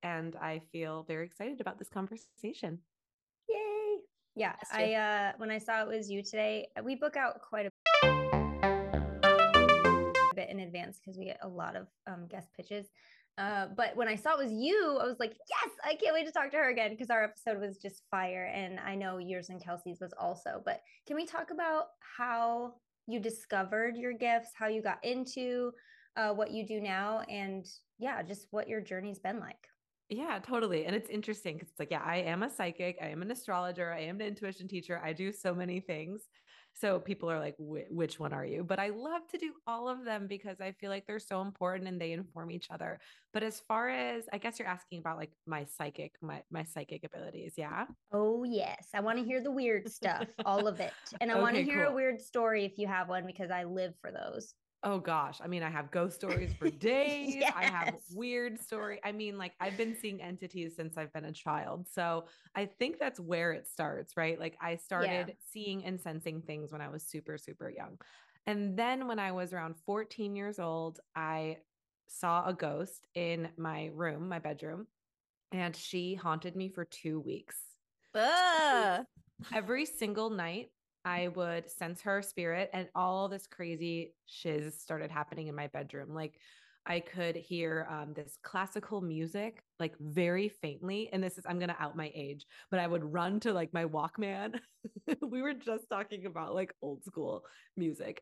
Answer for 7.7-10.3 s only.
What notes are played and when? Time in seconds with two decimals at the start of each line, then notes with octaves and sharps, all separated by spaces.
7.86 E5
7.94 D5
8.02 D2 C5
8.32 D2
8.63 G3
8.93 D2
9.23 G3 D5
9.39 E5
9.54 E2 D5
9.69 D5
9.84 F2 C5
10.15 C5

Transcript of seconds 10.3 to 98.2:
bit in advance because we get a lot of um, guest pitches. Uh, but when I saw it was you, I was like, yes, I can't wait to talk to her again because our episode was just fire. And I know yours and Kelsey's was also. But can we talk about how you discovered your gifts, how you got into uh, what you do now, and yeah, just what your journey's been like? Yeah, totally. And it's interesting because it's like, yeah, I am a psychic, I am an astrologer, I am an intuition teacher, I do so many things. So people are like, which one are you? But I love to do all of them because I feel like they're so important and they inform each other. But as far as I guess you're asking about like my psychic, my my psychic abilities, yeah. Oh yes, I want to hear the weird stuff, all of it, and I okay, want to hear cool. a weird story if you have one because I live for those. Oh gosh. I mean, I have ghost stories for days. yes. I have weird story. I mean, like I've been seeing entities since I've been a child. So I think that's where it starts, right? Like I started yeah. seeing and sensing things when I was super, super young. And then when I was around 14 years old, I saw a ghost in my room, my bedroom, and she haunted me for two weeks. Every single night, I would sense her spirit and all this crazy shiz started happening in my bedroom. Like I could hear um, this classical music, like very faintly. And this is, I'm going to out my age, but I would run to like my Walkman. we were just talking about like old school music.